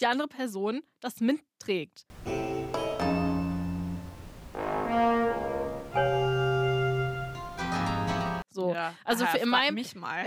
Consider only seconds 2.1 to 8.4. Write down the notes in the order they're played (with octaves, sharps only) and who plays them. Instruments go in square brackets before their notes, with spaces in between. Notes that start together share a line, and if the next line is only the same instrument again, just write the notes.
[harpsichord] A2 C3 E4 [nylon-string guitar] F#4 G4
[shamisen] E4 [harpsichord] C#5 D#5
[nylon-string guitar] F2 C#4 [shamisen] C#3 D#4 [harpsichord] A5
[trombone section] G#1
A#3
C#2
[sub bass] C3 [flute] G4 [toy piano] C#5 G#5 A5 [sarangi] F5
[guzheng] F4
F2 G4 B4 G5
G#2 A#3 G#4 A4 D#5
A#5
F3 B3 E4 G4 C#5
A#5